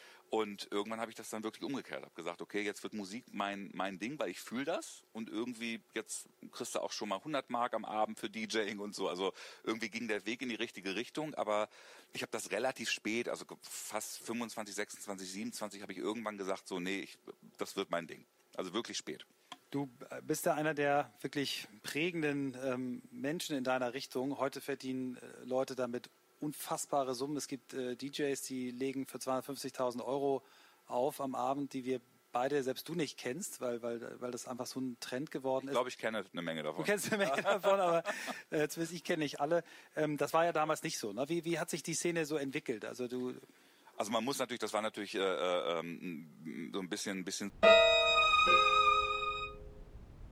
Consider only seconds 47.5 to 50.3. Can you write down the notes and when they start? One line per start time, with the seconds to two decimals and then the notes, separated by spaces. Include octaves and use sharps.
47.63 A#4 D#5 E5 D#6
48.46 G#4 C5